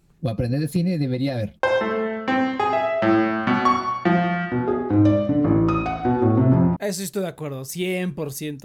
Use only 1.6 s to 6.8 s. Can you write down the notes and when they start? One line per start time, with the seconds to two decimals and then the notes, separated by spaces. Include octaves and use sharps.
1.63 C5
1.81 A3
2.28 C4
2.59 G#4
2.73 E5
3.02 A2
3.47 B2
3.65 C#6
4.05 F3
4.51 B2
4.68 G#4
4.90 G#2
5.05 D5
5.29 D3
5.44 A1
5.68 D#6
5.86 F#5
6.05 B2
6.22 A2
6.37 C3
6.52 F2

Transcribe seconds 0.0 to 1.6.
o aprender de cine debería ver.